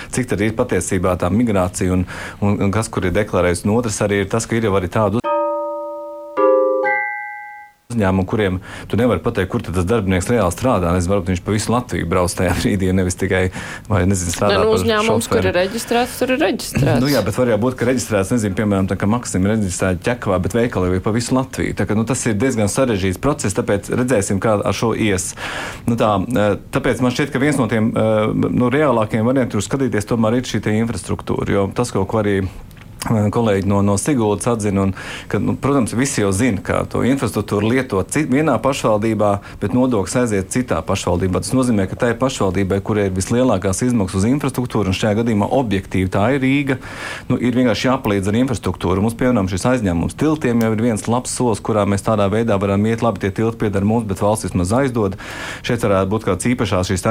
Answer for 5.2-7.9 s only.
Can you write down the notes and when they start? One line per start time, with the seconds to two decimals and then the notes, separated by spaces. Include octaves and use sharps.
5.24 E4 D5 A#5 D#6
6.37 D#4 G4 G#4 C5 B5 D6
6.83 G#5 G6 B6 C7